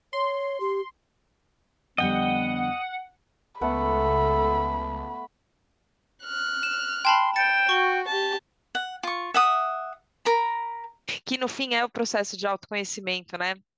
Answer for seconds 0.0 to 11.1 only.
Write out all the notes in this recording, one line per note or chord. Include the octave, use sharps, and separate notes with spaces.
C#5 C6
G4
F2 D3 G3 B3 D#5 F#5 G5
C#2 A3 B3 A4 F#5 B5
F6 F#6
E7
G5 A5 B5 C6
G5 A6 C#7 E7
F#4 C#6 G7
G4 A5
F#5
F4 C#6
E5 F#5 D#6
A#4 A#5 B5